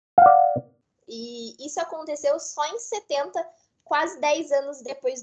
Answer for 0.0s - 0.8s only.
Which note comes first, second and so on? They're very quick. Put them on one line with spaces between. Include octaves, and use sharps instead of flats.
F5 F#5 D5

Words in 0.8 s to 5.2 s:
E isso aconteceu só em 70, quase 10 anos depois